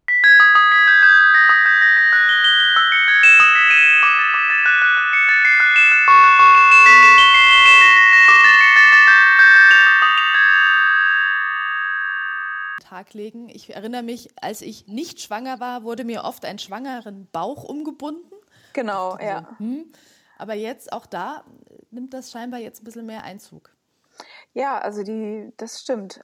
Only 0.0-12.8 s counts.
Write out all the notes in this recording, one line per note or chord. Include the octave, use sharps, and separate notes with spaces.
B6
G#6
D#6
D#6
B6
G6
G6
G6
A#6
D#6
G6
A#6
A#6
F#6
G7
G7
G7
E6
C#7
G#6
E7
D#6
B6
D#7
D#7
D6
A6
D6
A6
F#6
F#6
F#6
C#7
A6
C7
F#6
E7
F#6
C#6
F#6
C#6
E7
E7
B6
E7
G7
C7
G7
E7
A#6
A#6
A#6
D6
A6
C#7
A6
A6
G6
G6
G6
G6
F7
D#6
D#6
F7
G#6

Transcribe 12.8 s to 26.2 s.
Tag legen. Ich erinnere mich, als ich nicht schwanger war, wurde mir oft ein schwangeren Bauch umgebunden. Genau, ja. So, hm. Aber jetzt auch da nimmt das scheinbar jetzt ein bisschen mehr Einzug. Ja, also die, das stimmt.